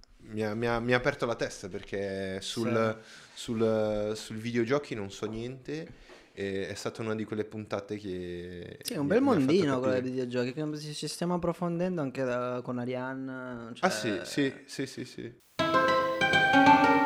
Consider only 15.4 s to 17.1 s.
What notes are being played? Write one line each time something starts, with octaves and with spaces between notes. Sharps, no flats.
E4
C5
B5
G5
G5
C#4
D4
A#4